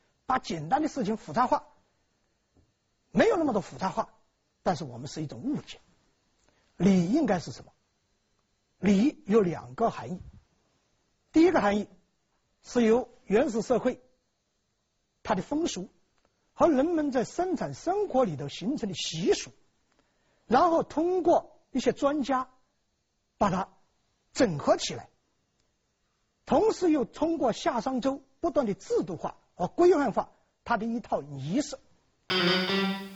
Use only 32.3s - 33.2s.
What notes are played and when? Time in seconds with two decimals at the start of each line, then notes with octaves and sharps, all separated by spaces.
32.31 F#3
32.40 F3
32.47 F#3
32.69 G3